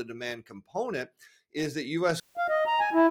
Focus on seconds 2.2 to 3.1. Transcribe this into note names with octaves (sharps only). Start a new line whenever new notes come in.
F5
D#5
A#5
G#5
E4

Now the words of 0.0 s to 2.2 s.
the demand component is that U.S.